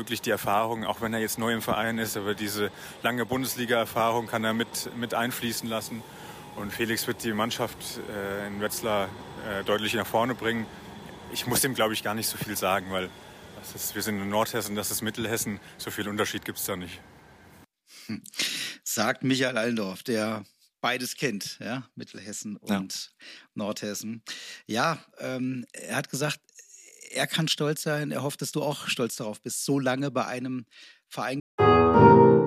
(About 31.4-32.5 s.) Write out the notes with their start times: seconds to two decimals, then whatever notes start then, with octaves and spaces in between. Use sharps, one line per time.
31.59 E2 G#4
31.94 C3 E3 A3 D4 A#4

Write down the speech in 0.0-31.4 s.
wirklich die Erfahrung, auch wenn er jetzt neu im Verein ist, aber diese lange Bundesliga-Erfahrung kann er mit, mit einfließen lassen. Und Felix wird die Mannschaft äh, in Wetzlar deutlich nach vorne bringen. Ich muss dem, glaube ich, gar nicht so viel sagen, weil ist, wir sind in Nordhessen, das ist Mittelhessen. So viel Unterschied gibt es da nicht. Hm. Sagt Michael Allendorf, der beides kennt, ja, Mittelhessen und ja. Nordhessen. Ja, ähm, er hat gesagt, er kann stolz sein. Er hofft, dass du auch stolz darauf bist, so lange bei einem Verein